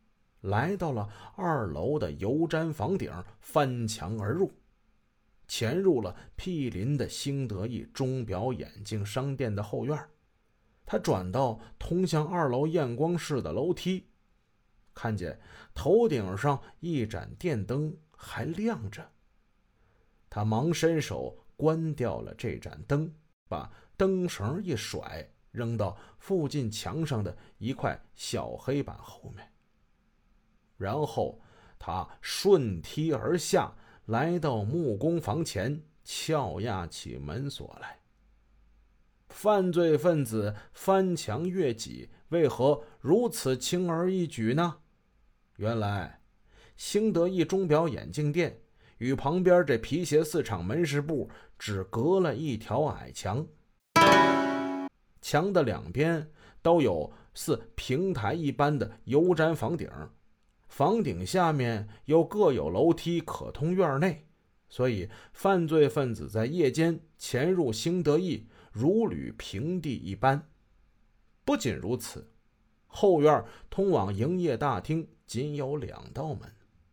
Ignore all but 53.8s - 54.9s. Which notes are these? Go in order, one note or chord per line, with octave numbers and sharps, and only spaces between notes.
E4
G3
C#4
F#4